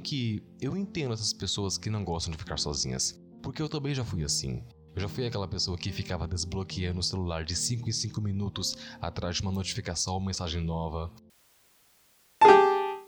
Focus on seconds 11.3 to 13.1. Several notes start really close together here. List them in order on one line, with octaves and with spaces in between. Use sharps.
A5 G#4 G4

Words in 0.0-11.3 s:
que eu entendo essas pessoas que não gostam de ficar sozinhas, porque eu também já fui assim. Eu já fui aquela pessoa que ficava desbloqueando o celular de 5 em 5 minutos atrás de uma notificação ou mensagem nova.